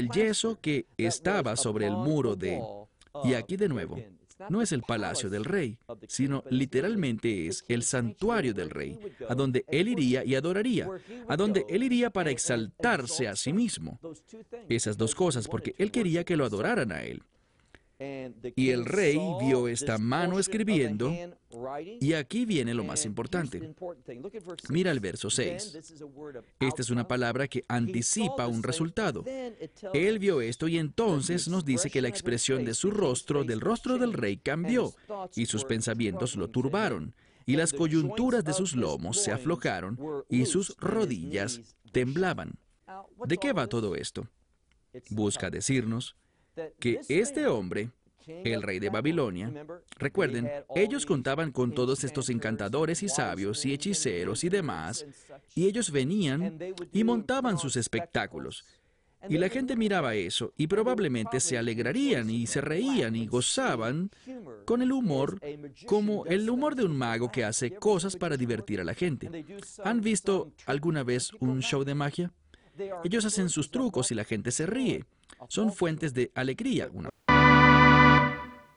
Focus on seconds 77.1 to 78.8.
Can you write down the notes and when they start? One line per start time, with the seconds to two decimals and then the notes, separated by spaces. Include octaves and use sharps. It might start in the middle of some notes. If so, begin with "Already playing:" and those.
77.29 D2 B3 B4 D5